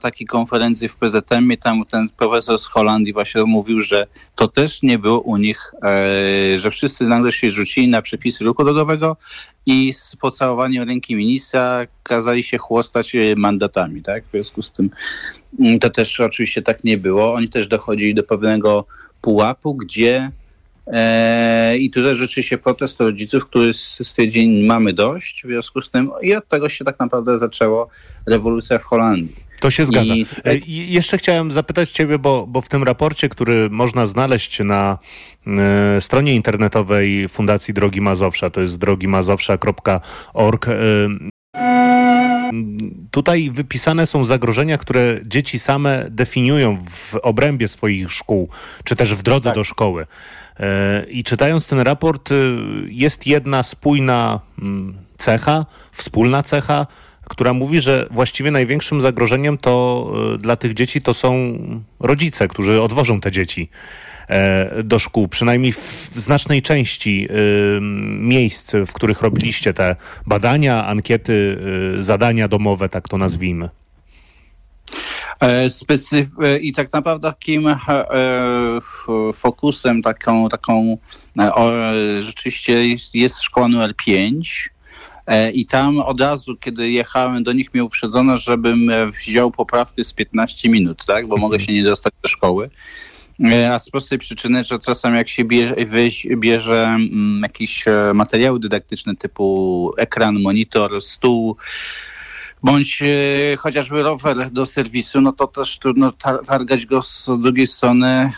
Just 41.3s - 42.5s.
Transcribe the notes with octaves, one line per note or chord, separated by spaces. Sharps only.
B3 F#5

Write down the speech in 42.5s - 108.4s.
tutaj wypisane są zagrożenia, które dzieci same definiują w obrębie swoich szkół, czy też w drodze tak. do szkoły. Y, I czytając ten raport, jest jedna spójna mm, cecha, wspólna cecha, która mówi, że właściwie największym zagrożeniem to e, dla tych dzieci to są rodzice, którzy odwożą te dzieci e, do szkół, przynajmniej w znacznej części e, miejsc, w których robiliście te badania, ankiety, zadania domowe, tak to nazwijmy. Specyf- I tak naprawdę takim fokusem, taką, taką rzeczywiście jest szkoła numer 5, E, I tam od razu, kiedy jechałem do nich, mnie uprzedzono, żebym e, wziął poprawkę z 15 minut, tak? Bo mogę się nie dostać do szkoły. E, A z prostej przyczyny, że czasem jak się bierze, bierze mm, jakieś e, materiały dydaktyczne typu ekran, monitor, stół, bądź e, chociażby rower do serwisu, no to też trudno tar- targać go z drugiej strony